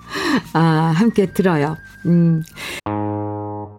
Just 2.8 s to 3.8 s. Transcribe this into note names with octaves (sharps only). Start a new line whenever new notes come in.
G#2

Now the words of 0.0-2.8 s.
아, 함께 들어요. 음,